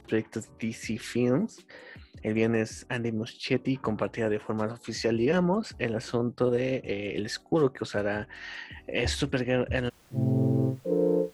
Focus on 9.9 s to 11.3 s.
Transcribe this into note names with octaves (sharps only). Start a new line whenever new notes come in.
A2 C3
F3 D4 A4 A#4 C5